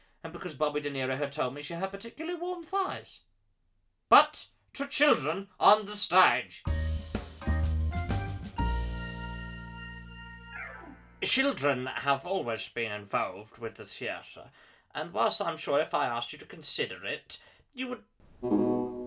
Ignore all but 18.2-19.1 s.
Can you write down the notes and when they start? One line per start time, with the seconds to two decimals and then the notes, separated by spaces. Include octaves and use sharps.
18.43 B2
18.50 G#2
18.58 B2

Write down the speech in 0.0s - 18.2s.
and because Bobby De Niro had told me she had particularly warm thighs but to children on the stage. Children have always been involved with the theatre, and whilst I'm sure if I asked you to consider it, you would